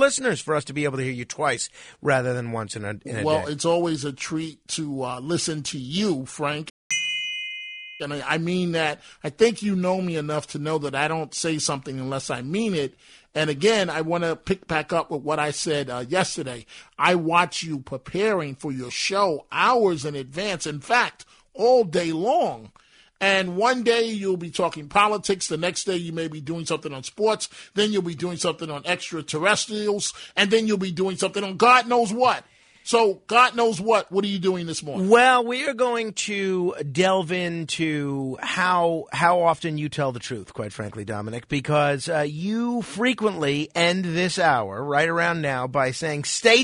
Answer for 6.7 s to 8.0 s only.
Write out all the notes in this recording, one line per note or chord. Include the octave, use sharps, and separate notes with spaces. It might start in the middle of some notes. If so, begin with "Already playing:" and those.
C7 D#7 F#7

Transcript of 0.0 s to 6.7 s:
listeners for us to be able to hear you twice rather than once in a, in a well, day. it's always a treat to uh, listen to you, Frank.